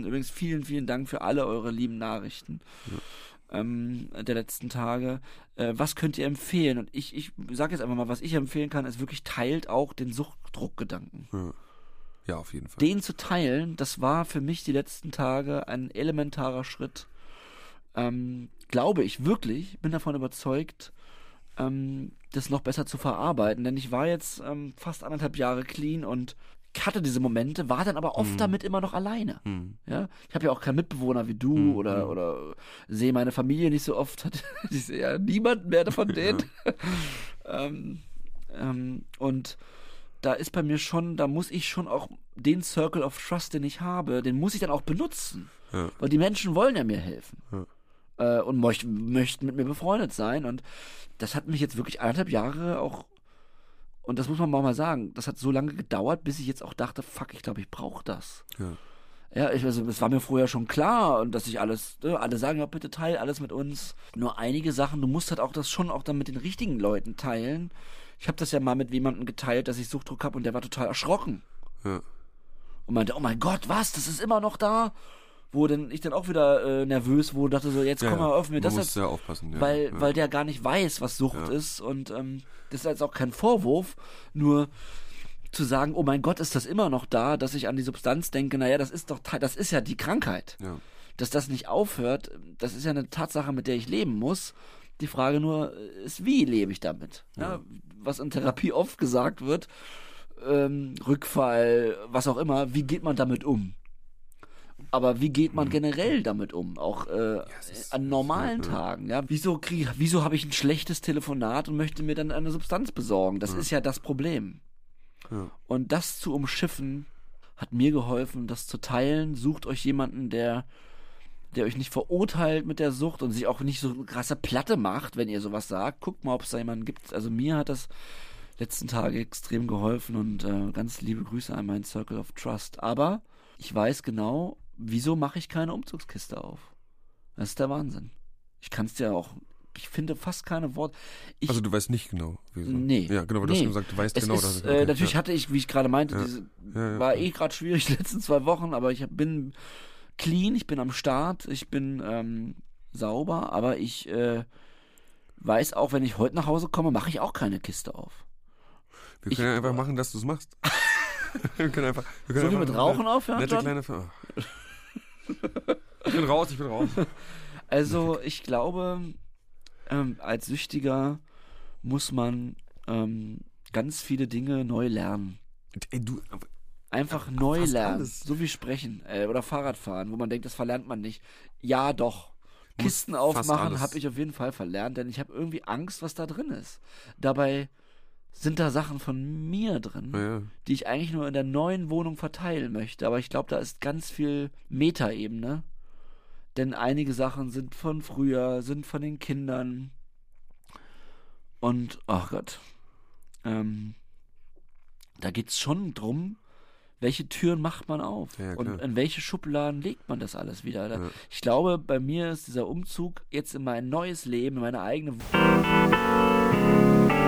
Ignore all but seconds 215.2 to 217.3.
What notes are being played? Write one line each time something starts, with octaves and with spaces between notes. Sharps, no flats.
E3 G3 B3 A#4 C5
A4 B4
F#3 A#3 C#4 A4 B4
C#3 F3 G#3 B3
D3 G3 A#3 C#4 G4 A4